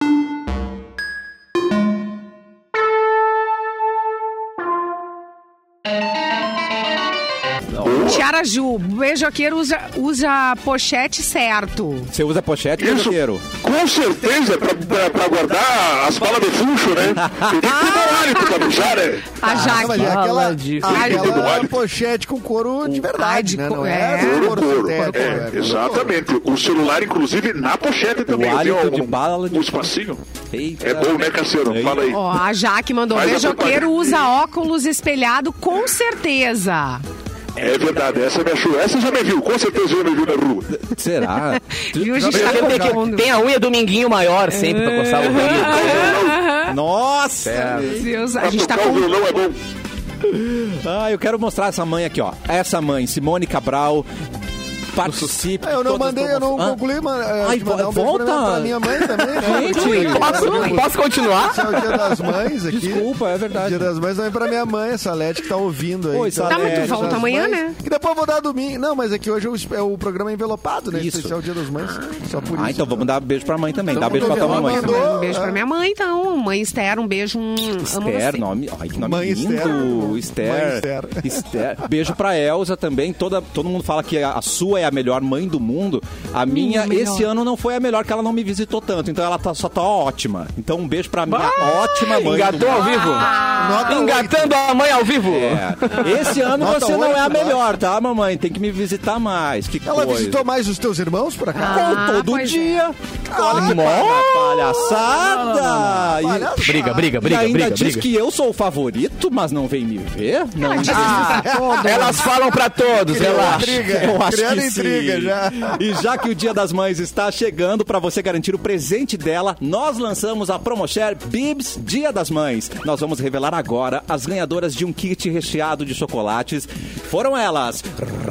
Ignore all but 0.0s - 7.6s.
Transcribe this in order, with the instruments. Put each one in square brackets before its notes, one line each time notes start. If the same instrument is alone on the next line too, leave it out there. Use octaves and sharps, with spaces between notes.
[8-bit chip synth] D4
C2
G#6
F4
G#3
[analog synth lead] A4
F4
[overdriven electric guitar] G#3
A5
D#4
A3
C6
E4
A3
D#4
F#4
D5
C5
C3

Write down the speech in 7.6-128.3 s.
Tiara Ju, beijoqueiro usa, usa pochete certo. Você usa pochete, Isso, beijoqueiro? com certeza, pra, pra, pra guardar as balas de funcho, né? Tem que ter hálito pra beijar, né? A Ah, Jaque. é aquela, aquela Ai, pochete com couro de verdade, Ai, de né? Não é. é, Couro, couro É, é, couro. exatamente. O celular, inclusive, na pochete também. O hálito de bala de- Um espacinho. Eita. É bom, né, Cassiano? Fala aí. Ó, a Jaque mandou. Faz Beijoqueiro propaganda. usa óculos espelhado com certeza. É verdade, essa me achou. Essa já me viu, com certeza já me viu na rua. Será? Viu? A gente tá Tem, tem a unha do minguinho maior sempre pra coçar o rio. Nossa! Meu Deus, a Pra gente tá tocar o com... violão é bom. Ah, eu quero mostrar essa mãe aqui, ó. Essa mãe, Simone Cabral. Participe. Ah, Eu não mandei, eu não concluí, mas eh, Ai, mandar um volta. pra minha, pra minha mãe também, né? Gente, Posso, posso continuar? Esse é o dia das mães aqui. Desculpa, é verdade. Dia das mães também pra minha mãe, essa Lete que tá ouvindo aí. Oi, Então, Salete. Tá, mas tu volta amanhã, Mães. né? E depois eu vou dar domingo. Não, mas é que hoje é o, é o programa envelopado, né? Isso. Especial Dia das Mães. Só por isso. Ah, então vamos dar beijo pra mãe também. Dá Então beijo pra tua mamãe. Um beijo pra minha mãe, então. Mãe Esther, um beijo. Esther, nome. Ai, que nome Mãe lindo. Esther. Esther. Beijo pra Elza também. Toda, todo mundo fala que a, a sua é a melhor mãe do mundo. A minha, melhor. esse ano, não foi a melhor, que ela não me visitou tanto. Então ela tá, só tá ótima. Então um beijo pra minha ótima mãe. Engatou ao vivo. Nota Engatando a mãe ao vivo. É. Esse ano Nota você não é a melhor, tá, mamãe? Tem que me visitar mais. Que Ela coisa. visitou mais os teus irmãos por acaso? Ah, Com todo pois é. dia. Olha que palhaçada. E- Palhaçada. Briga, briga, E briga, ainda briga, diz briga. que eu sou o favorito, mas não vem me ver. Não Ela diz todos. Elas falam pra todos, relaxa. Eu acho que. Intriga já. E já que o Dia das Mães está chegando, para você garantir o presente dela, nós lançamos a Promoshare Bibs Dia das Mães. Nós vamos revelar agora as ganhadoras de um kit recheado de chocolates. Foram elas,